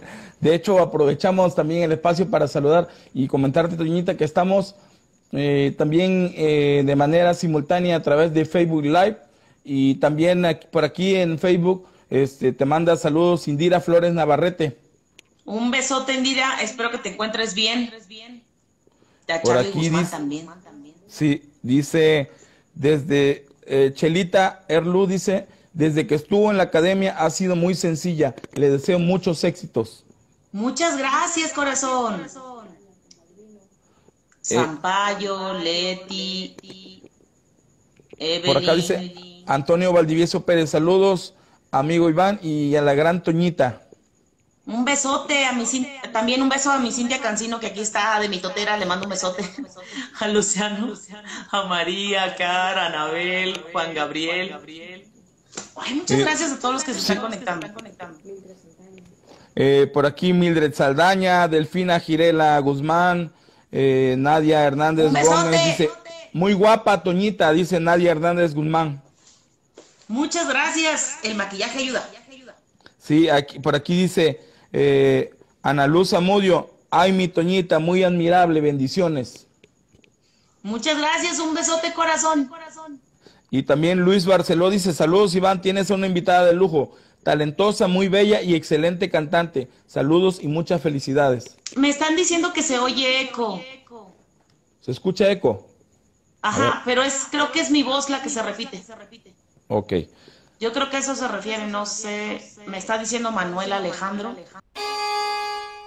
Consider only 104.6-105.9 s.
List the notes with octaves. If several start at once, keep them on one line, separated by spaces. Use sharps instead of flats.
G#4 D6